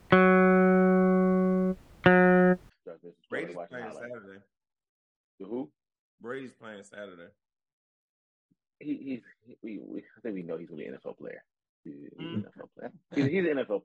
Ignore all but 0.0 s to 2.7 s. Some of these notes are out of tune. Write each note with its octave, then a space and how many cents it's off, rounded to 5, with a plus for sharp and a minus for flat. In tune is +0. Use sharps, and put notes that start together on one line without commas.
F#3 +10
F#3 -30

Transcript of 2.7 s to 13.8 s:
Trust me. Brady's playing highlights. Saturday. The who? Brady's playing Saturday. He, he's he, we, we I think we know he's gonna be an NFL player. He's, he's Mm. an NFL player. He's, he's an NFL